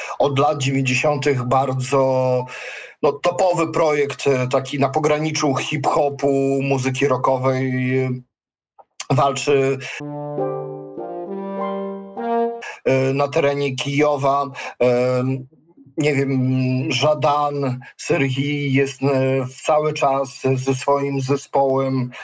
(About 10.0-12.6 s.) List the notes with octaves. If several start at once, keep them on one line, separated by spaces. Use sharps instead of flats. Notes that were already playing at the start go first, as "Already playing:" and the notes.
Already playing: D3
D4 G4 C5 G5
F3 F4 A#4 D5 G5
G3
A#4 D5 G5 C6
A#3 A#4 G5 A#5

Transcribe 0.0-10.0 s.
od lat 90. bardzo no, topowy projekt, taki na pograniczu hip-hopu, muzyki rockowej walczy